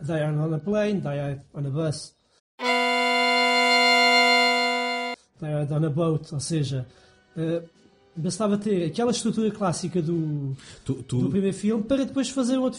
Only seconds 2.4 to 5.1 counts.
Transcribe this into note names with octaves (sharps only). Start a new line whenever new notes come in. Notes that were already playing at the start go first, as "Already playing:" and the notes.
B3 F5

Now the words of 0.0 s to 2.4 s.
Die Hard on a plane, Die Hard on a bus,